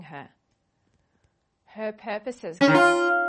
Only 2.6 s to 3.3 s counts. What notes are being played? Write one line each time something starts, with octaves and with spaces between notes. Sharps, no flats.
C#4
D#3
F4